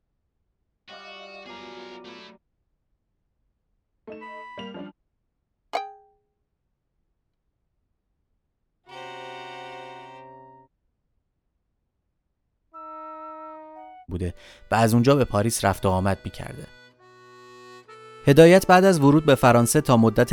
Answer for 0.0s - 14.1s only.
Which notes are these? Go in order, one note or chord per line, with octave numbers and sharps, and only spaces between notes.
G3 F4 F#4 D5 D#5 F5
F#2 B3 F4 G#4 A#4 D5 A#5
A3 E4
A3 D#4 E7
B5
G3 A#3 F7
F3 G3 D4
G#4 F#5 G5
C3 C#4 F#4 G4 C5 F#5 A#5
D#4 E6
F#5